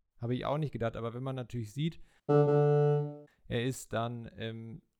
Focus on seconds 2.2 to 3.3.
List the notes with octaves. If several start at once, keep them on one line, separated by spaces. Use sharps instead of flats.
D3
D3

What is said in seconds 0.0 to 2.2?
Habe ich auch nicht gedacht, aber wenn man natürlich sieht,